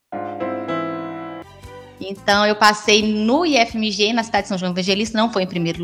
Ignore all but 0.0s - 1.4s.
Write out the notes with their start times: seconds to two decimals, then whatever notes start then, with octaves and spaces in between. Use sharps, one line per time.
0.12 G#2 D4 F4
0.40 G#2 C4 E4
0.68 E3 C4 E4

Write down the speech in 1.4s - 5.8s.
Então, eu passei no IFMG, na cidade de São João Evangelista, não foi em primeiro